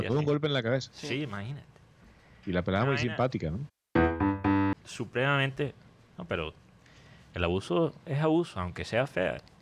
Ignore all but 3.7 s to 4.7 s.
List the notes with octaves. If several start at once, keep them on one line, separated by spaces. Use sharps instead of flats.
E2 E3
G2
G2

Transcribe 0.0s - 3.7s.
mató de un golpe en la cabeza. Sí, imagínate. Y la pelada muy simpática, ¿no?